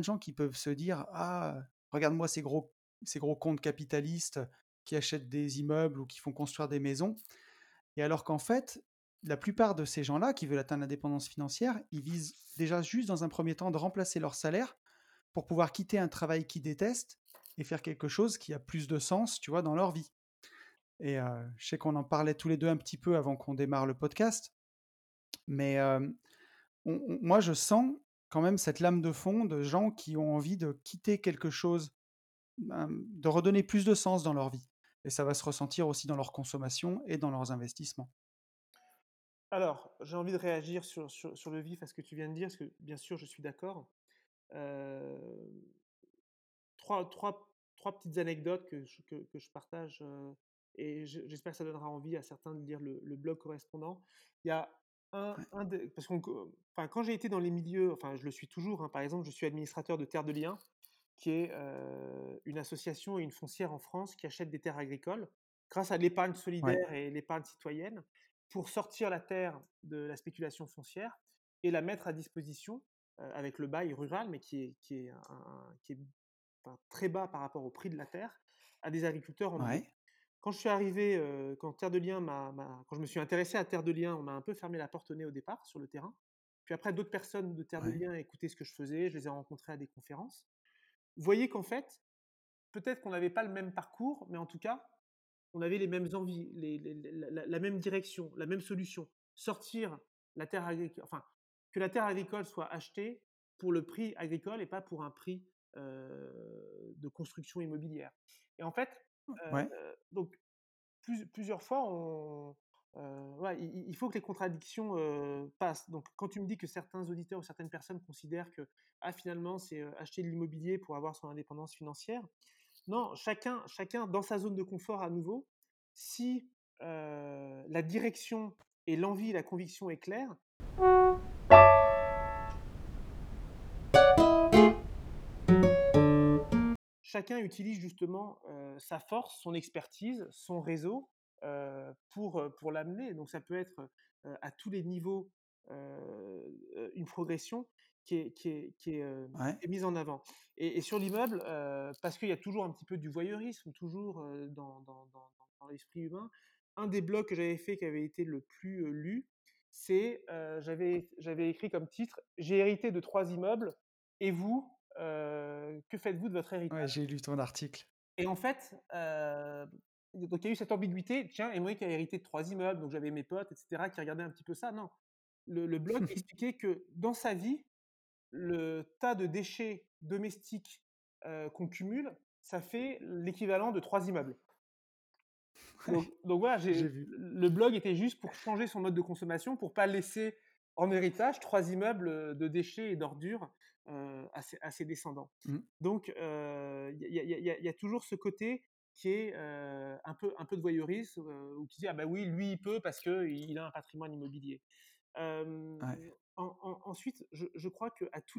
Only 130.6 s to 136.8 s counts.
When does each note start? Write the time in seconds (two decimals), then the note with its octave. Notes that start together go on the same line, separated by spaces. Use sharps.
130.80 F#4
131.50 C#5 E5 A5 D6
133.94 C#5 D5 F#5
134.18 E4 D#5
134.53 A3 F4 G4 G#4
135.48 F#3
135.63 C#5
135.94 D3
136.52 A#3